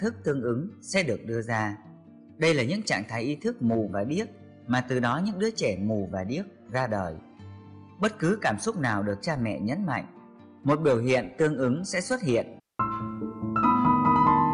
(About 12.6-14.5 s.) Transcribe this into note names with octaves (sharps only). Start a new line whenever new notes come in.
A2 C6 E6
A2
A3
A2
E6
B3 B5 D#6
D#3 B5 D#6
D#3 B5 D#6
B5
D#3 A5 C6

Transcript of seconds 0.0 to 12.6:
thức tương ứng sẽ được đưa ra. Đây là những trạng thái ý thức mù và điếc mà từ đó những đứa trẻ mù và điếc ra đời bất cứ cảm xúc nào được cha mẹ nhấn mạnh, một biểu hiện tương ứng sẽ xuất hiện